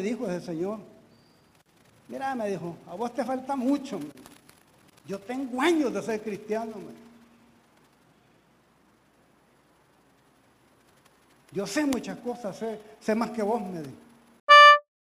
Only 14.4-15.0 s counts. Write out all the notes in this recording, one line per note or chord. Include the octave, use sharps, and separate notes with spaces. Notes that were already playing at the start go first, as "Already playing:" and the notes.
D5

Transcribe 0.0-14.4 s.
dijo ese Señor, mira, me dijo, a vos te falta mucho. Yo tengo años de ser cristiano. Yo sé muchas cosas, sé, más que vos, me dijo.